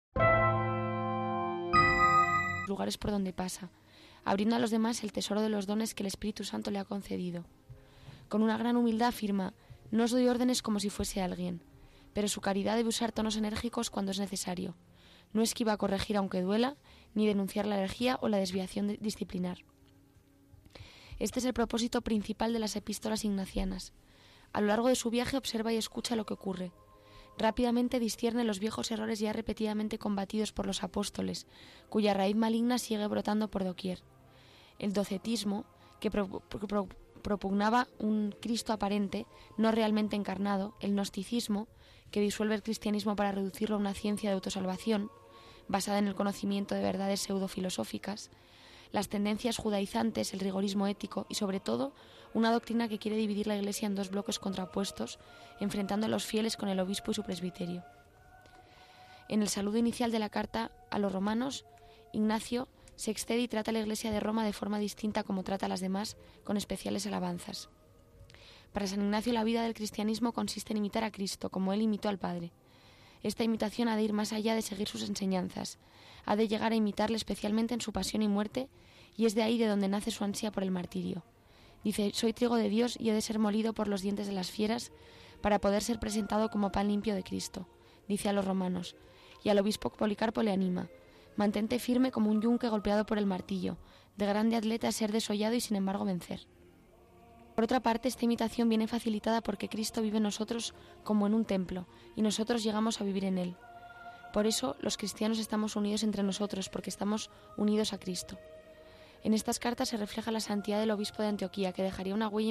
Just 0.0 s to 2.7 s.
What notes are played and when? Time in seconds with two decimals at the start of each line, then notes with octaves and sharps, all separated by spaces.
0.16 A2 F3 F4 C5 E5 G5
1.73 F#2 D3 D#6 B6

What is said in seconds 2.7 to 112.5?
lugares por donde pasa, abriendo a los demás el tesoro de los dones que el Espíritu Santo le ha concedido. Con una gran humildad afirma, no os doy órdenes como si fuese alguien, pero su caridad debe usar tonos enérgicos cuando es necesario. No esquiva corregir aunque duela, ni denunciar la herejía o la desviación disciplinar. Este es el propósito principal de las epístolas ignacianas. A lo largo de su viaje observa y escucha lo que ocurre. Rápidamente discierne los viejos errores ya repetidamente combatidos por los apóstoles, cuya raíz maligna sigue brotando por doquier. El docetismo, que propugnaba un Cristo aparente, no realmente encarnado, el gnosticismo, que disuelve el cristianismo para reducirlo a una ciencia de autosalvación, basada en el conocimiento de verdades pseudofilosóficas, las tendencias judaizantes, el rigorismo ético y, sobre todo, una doctrina que quiere dividir la Iglesia en dos bloques contrapuestos, enfrentando a los fieles con el obispo y su presbiterio. En el saludo inicial de la carta a los romanos, Ignacio se excede y trata a la Iglesia de Roma de forma distinta como trata a las demás, con especiales alabanzas. Para San Ignacio la vida del cristianismo consiste en imitar a Cristo, como él imitó al Padre. Esta imitación ha de ir más allá de seguir sus enseñanzas, ha de llegar a imitarle especialmente en su pasión y muerte, y es de ahí de donde nace su ansia por el martirio. Dice, soy trigo de Dios y he de ser molido por los dientes de las fieras para poder ser presentado como pan limpio de Cristo, dice a los romanos, y al obispo Policarpo le anima, mantente firme como un yunque golpeado por el martillo, de grande atleta ser desollado y sin embargo vencer. Por otra parte, esta imitación viene facilitada porque Cristo vive en nosotros como en un templo, y nosotros llegamos a vivir en Él. Por eso los cristianos estamos unidos entre nosotros, porque estamos unidos a Cristo. En estas cartas se refleja la santidad del obispo de Antioquía, que dejaría una huella